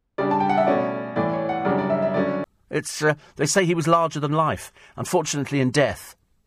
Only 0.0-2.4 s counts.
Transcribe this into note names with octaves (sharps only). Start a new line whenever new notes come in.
C#3 G3 D4 D5
A5
G5
F#5
E5
B2 A3 C#4 D5
A2 E3 A3 D5
C#5
F#5
F#2 C#3 G3 D4 D5
D5
E5
E5
D3 F#3 C#4 D5